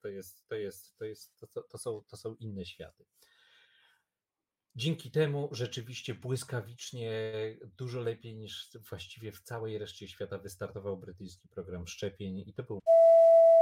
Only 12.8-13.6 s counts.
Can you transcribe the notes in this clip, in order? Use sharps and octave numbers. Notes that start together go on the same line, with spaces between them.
E5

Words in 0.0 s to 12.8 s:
To jest, to jest, to jest, to, to, są, to są inne światy. Dzięki temu rzeczywiście błyskawicznie, dużo lepiej niż właściwie w całej reszcie świata wystartował brytyjski program szczepień i to był